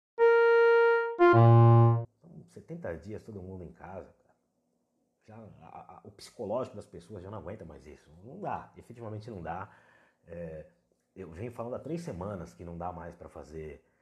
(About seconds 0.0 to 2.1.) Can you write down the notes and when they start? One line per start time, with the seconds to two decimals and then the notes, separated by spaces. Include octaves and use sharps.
0.20 A#4
1.20 F4
1.34 A#2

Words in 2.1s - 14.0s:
Então, 70 dias todo mundo em casa. Cara. Já, a, a, o psicológico das pessoas já não aguenta mais isso. Não dá, efetivamente não dá. É, eu venho falando há três semanas que não dá mais para fazer